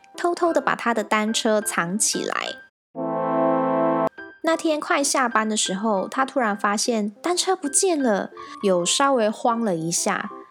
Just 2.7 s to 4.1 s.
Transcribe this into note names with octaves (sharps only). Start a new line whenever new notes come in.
E3 A3 C4 E4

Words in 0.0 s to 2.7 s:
偷偷的把他的单车藏起来。